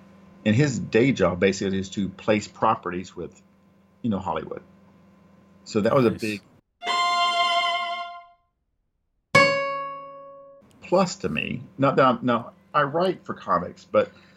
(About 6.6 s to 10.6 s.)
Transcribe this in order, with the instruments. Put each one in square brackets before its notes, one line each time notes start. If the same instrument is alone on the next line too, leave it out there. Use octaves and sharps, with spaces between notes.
[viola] F5 C6
[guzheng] C#5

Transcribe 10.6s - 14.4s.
plus to me. Not that I'm, now I write for comics, but